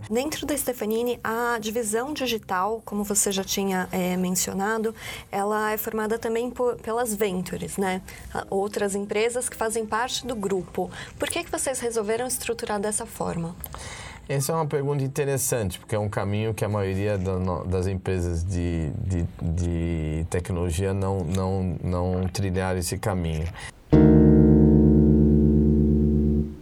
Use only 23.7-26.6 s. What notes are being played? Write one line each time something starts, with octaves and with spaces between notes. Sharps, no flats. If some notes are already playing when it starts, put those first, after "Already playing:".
D2 D#3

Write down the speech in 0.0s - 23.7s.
Dentro da Stefanini, a divisão digital, como você já tinha é, mencionado, ela é formada também por, pelas ventures, né? Outras empresas que fazem parte do grupo. Por que, que vocês resolveram estruturar dessa forma? Essa é uma pergunta interessante, porque é um caminho que a maioria das empresas de, de, de, tecnologia não, não, não trilharam esse caminho.